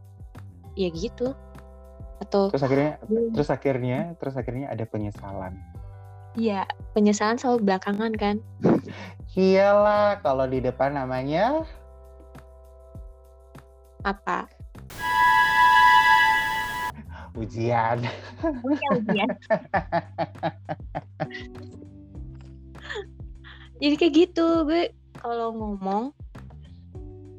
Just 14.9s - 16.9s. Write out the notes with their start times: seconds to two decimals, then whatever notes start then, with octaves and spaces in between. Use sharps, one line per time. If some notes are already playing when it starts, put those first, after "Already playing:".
15.02 A5 B5 G#6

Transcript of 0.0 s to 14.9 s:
Ya gitu. Atau terus akhirnya gue- terus akhirnya terus akhirnya ada penyesalan Iya, penyesalan selalu belakangan kan. iyalah kalau di depan namanya Apa?